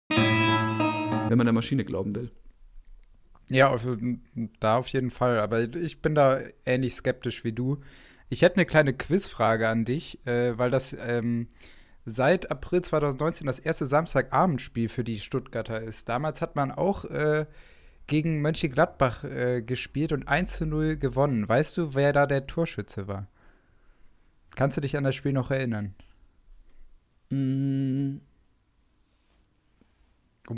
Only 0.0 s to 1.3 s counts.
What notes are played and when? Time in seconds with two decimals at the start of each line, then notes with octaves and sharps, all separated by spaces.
0.11 D#4
0.16 A2 E4
0.48 A2
0.80 D#4
1.12 A2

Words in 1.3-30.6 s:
wenn man der Maschine glauben will. Ja, also, da auf jeden Fall, aber ich bin da ähnlich skeptisch wie du. Ich hätte eine kleine Quizfrage an dich, äh, weil das ähm, seit April 2019 das erste Samstagabendspiel für die Stuttgarter ist. Damals hat man auch äh, gegen Mönchengladbach äh, gespielt und 1 zu 0 gewonnen. Weißt du, wer da der Torschütze war? Kannst du dich an das Spiel noch erinnern? Mm. Um